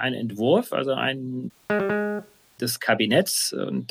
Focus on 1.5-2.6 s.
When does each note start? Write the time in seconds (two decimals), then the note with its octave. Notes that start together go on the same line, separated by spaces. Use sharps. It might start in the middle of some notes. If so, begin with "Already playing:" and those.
1.70 G#3
1.80 G3
1.89 G#3